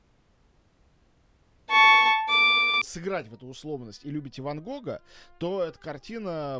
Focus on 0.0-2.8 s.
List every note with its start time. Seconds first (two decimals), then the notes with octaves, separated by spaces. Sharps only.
1.70 A5 C#6
2.29 D6